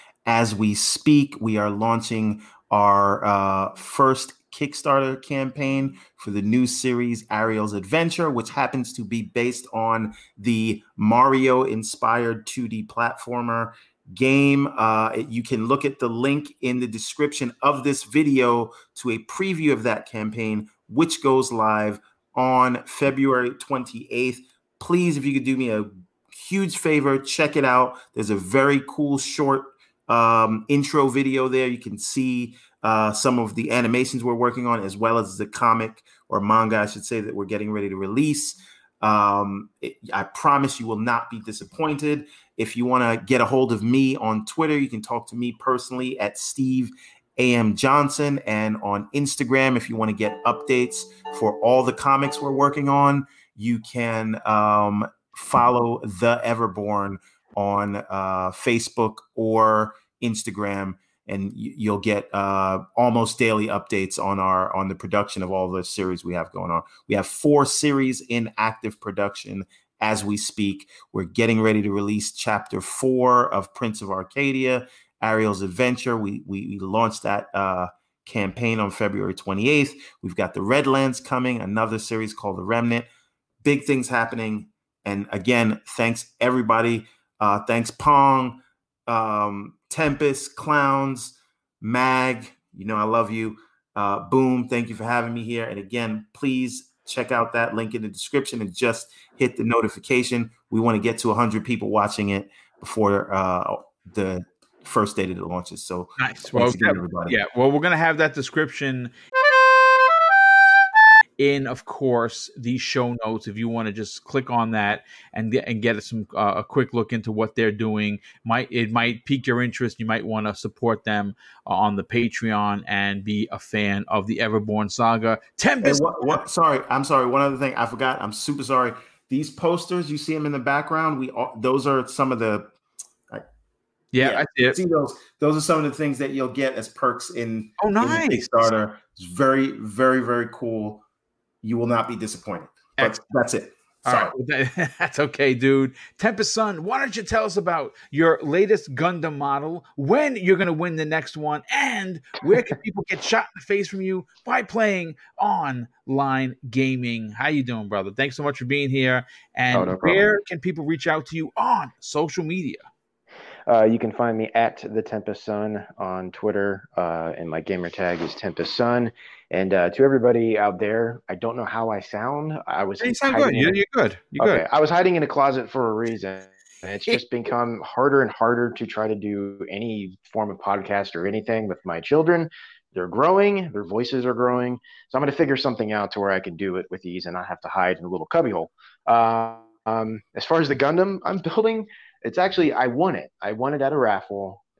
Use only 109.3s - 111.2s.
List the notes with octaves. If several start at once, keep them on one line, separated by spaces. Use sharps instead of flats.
C5
D5
C5
C5
E5
E5
G5
A5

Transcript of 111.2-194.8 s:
in, of course, the show notes. If you want to just click on that and get and get some uh, a quick look into what they're doing, might it might pique your interest. You might want to support them uh, on the Patreon and be a fan of the Everborn saga. Tempest. What, what, sorry, I'm sorry. One other thing I forgot. I'm super sorry. These posters, you see them in the background. We all, those are some of the yeah, yeah, I see it. See those. Those are some of the things that you'll get as perks in, oh, nice. in Kickstarter. It's very, very, very cool. You will not be disappointed. But that's it. Sorry. Right. that's okay, dude. Tempest Sun, why don't you tell us about your latest Gundam model, when you're going to win the next one, and where can people get shot in the face from you by playing online gaming? How you doing, brother? Thanks so much for being here. Oh, and oh, no where can people reach out to you on social media? Uh, you can find me at the Tempest Sun on Twitter, uh, and my gamer tag is Tempest Sun. And uh, to everybody out there, I don't know how I sound. I was. You sound good. You're, you're, good. You're okay. good. I was hiding in a closet for a reason. And it's just become harder and harder to try to do any form of podcast or anything with my children. They're growing, their voices are growing. So I'm going to figure something out to where I can do it with ease and not have to hide in a little cubbyhole. Uh, um, as far as the Gundam, I'm building it's actually I won it. I won it at a raffle,